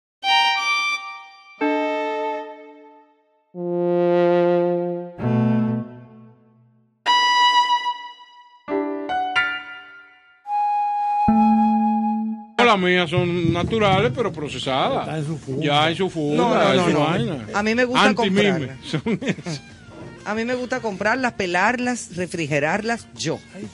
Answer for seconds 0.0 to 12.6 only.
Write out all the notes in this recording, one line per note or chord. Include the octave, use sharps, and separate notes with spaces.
G5 A#5
D6
D4 A4 D#5
F3
B2 A3
B5
D4 E4 G4
F#5 F#6
F6 A6 B6 C#7 D7 F7
G#5
A3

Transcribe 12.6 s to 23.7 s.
No, las mías son naturales, pero procesadas. Está en su funda. Ya en su funda, No, no, en no, su no. vaina. A mí me gusta comprarlas. A mí me gusta comprarlas, pelarlas, refrigerarlas yo.